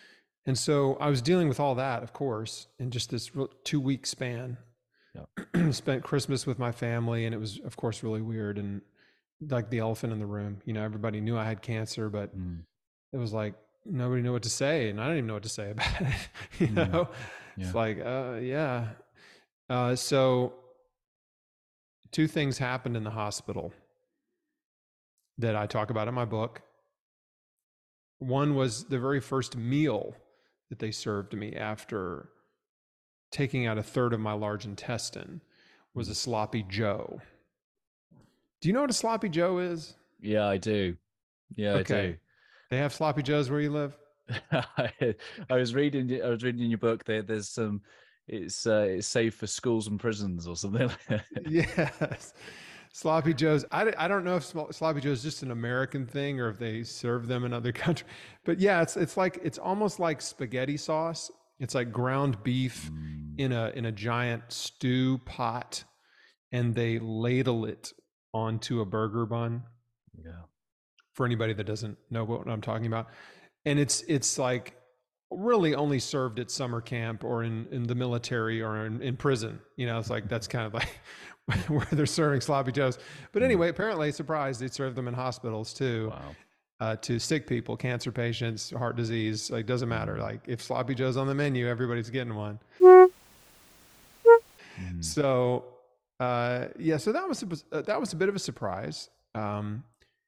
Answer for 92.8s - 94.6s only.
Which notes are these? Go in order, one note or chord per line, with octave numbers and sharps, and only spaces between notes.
F#4
A#4